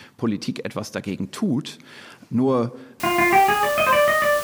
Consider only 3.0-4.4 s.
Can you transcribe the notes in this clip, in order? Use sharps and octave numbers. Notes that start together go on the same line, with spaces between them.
F4
F4
G4
G#4
D5
D#5
C5
D5
D#5
D5